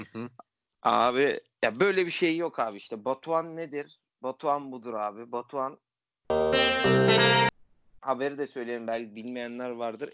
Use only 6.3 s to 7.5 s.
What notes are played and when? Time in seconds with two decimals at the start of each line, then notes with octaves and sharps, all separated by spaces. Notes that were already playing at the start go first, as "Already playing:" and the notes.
Already playing: D#2 D#3
6.52 C4
6.84 C2 C3
7.08 A3
7.18 A#3